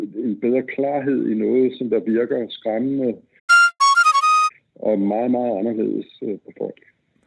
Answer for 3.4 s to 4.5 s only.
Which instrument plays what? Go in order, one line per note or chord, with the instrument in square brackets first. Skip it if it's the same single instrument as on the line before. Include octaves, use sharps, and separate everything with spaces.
[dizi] F6
C#6
F6
D#6
C#6
D#6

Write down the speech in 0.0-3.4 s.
en bedre klarhed i noget, som der virker skræmmende